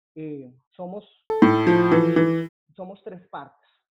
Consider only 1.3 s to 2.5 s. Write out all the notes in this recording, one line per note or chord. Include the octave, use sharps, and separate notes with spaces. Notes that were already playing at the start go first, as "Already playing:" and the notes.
Already playing: A4
A2
F3
E3
E3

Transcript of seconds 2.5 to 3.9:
somos tres partes.